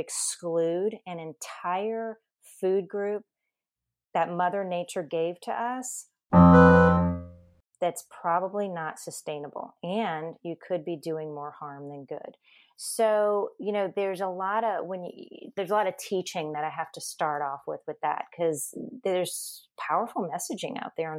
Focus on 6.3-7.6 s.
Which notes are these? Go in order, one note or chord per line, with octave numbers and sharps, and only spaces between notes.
F2 C4
B4
C4